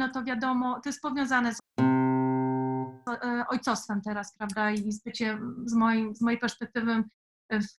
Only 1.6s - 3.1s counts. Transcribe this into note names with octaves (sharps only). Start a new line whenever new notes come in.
C3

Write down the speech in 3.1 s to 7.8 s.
e, ojcostwem teraz, prawda, i z byciem, z, moim, z mojej perspektywy w